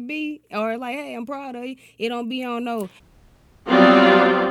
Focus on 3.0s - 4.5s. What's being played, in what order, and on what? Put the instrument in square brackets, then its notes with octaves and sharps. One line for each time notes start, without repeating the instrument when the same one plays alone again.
[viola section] F#3 G3 B3 C4 F4 D5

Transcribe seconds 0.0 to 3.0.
it be. Or like, "Hey, I'm proud of you." It don't be on no.